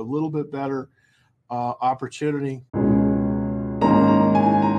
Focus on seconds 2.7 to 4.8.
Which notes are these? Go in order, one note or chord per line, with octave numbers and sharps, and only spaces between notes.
C#2 B2 G#3 C#4
G#2 D#3 A#3 C#4 A#5
A#5
G#5
A#5